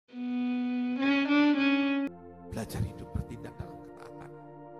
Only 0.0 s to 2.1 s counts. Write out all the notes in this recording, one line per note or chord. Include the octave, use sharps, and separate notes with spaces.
B3
C#4
D4
C#4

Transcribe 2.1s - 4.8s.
belajar hidup bertindak dalam ketaatan.